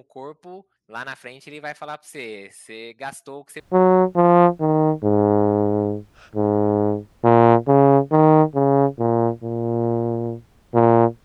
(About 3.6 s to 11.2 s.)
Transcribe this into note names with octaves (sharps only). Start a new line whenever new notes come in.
F#3
F3
D#3
G#2
G#2
A#2
C#3
D#3
C#3
A#2
A#2
A#2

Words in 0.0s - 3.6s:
o corpo, lá na frente ele vai falar para você, você gastou o que você